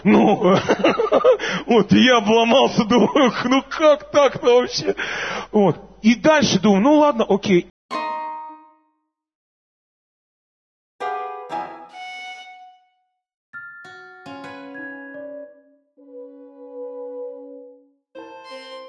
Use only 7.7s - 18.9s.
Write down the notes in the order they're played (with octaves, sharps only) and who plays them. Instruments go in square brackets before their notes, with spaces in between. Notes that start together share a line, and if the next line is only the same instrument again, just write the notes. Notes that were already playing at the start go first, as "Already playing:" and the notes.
[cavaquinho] D#4 C5 C6 C#6
[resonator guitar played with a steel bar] G4 G#4 B4 F5 F#5
F2 F3 F#3 B3 E4 G#5
[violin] F#5
[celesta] F6 A6
[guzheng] F#4
C#4 F4
B4 F#5 G#5
[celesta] D#4 G#6
D5
[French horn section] C#4 B4
[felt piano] E4 A#4 A5 [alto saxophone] C5
[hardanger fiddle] C4 C6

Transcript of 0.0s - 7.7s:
Ну, вот, я обломался, думаю, ну как так-то вообще? Вот. И дальше думаю, ну ладно, окей.